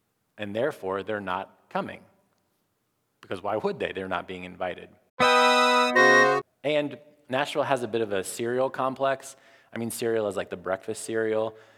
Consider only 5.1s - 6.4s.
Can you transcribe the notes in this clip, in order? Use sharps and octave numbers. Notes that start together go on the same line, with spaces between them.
B3 B4 D#5 G5 D#6 E6
C#3 F#4 C5 A#6